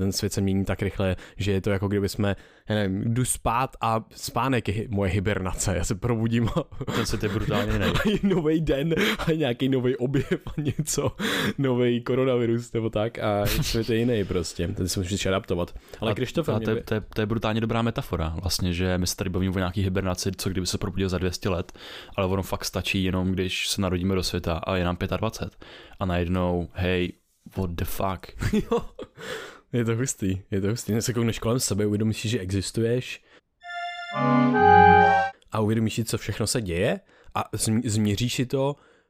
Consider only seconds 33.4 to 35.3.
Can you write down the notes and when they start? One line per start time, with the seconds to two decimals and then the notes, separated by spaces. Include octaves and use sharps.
33.59 F5 A6
34.13 C#3 G#3 B3 D5 C6
34.54 F#2 F3 G#4 G5 F#6
34.93 C#5 E5 A#5